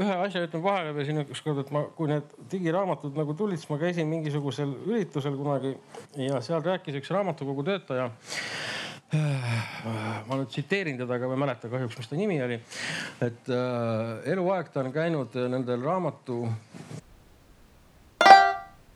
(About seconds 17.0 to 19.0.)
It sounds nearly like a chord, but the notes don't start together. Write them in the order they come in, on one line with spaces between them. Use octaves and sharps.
F5 G4 G5